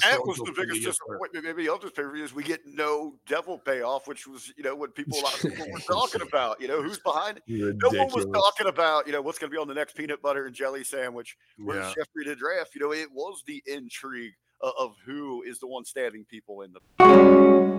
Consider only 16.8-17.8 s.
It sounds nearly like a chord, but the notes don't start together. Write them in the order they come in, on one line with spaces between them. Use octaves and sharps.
F#4 G#3 C#4 G3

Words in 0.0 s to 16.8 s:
That was the biggest somebody gets hurt. disappointment. Maybe just pay is we get no devil payoff, which was you know what people a lot of people were talking about. You know who's behind. No one was talking about you know what's going to be on the next peanut butter and jelly sandwich. Where's Yeah. Jeffrey to draft? You know it was the intrigue of, who is the one stabbing people in the